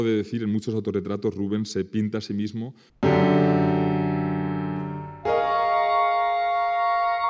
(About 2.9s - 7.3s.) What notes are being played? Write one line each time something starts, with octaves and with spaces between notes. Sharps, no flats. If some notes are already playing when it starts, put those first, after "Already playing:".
F#2 D3 G4 A4
G#4 A#4 D#5 F5 A#5 C#6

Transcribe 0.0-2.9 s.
de decir, en muchos autorretratos Rubens se pinta a sí mismo